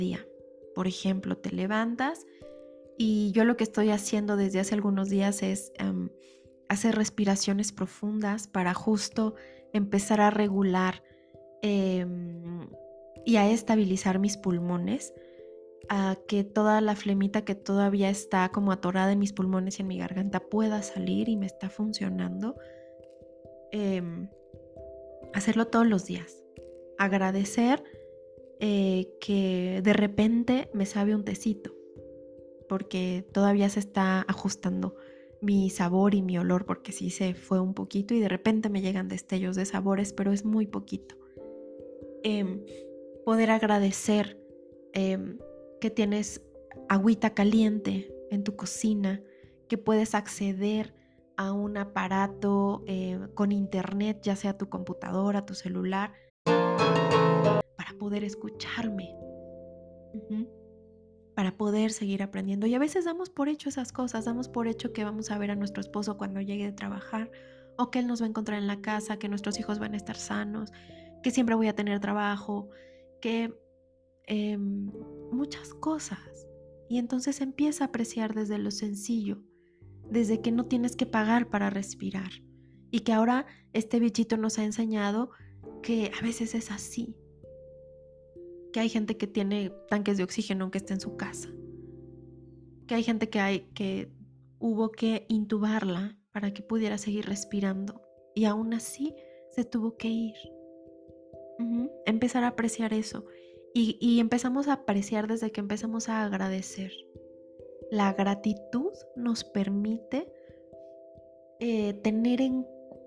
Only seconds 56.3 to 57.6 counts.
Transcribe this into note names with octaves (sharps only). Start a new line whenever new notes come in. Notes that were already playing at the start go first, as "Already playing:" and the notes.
F3 A#3 D4 F4
C#3 E3 A3 C4 G#5
A#5
C#3 E3 A3 C4 A#5
B2 G#3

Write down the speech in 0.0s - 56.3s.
día. Por ejemplo, te levantas y yo lo que estoy haciendo desde hace algunos días es em, hacer respiraciones profundas para justo empezar a regular em, y a estabilizar mis pulmones a que toda la flemita que todavía está como atorada en mis pulmones y en mi garganta pueda salir y me está funcionando. Em, hacerlo todos los días. Agradecer eh, que de repente me sabe un tecito, porque todavía se está ajustando mi sabor y mi olor, porque sí se fue un poquito y de repente me llegan destellos de sabores, pero es muy poquito. em, poder agradecer em, que tienes agüita caliente en tu cocina, que puedes acceder a un aparato eh, con internet, ya sea tu computadora, tu celular,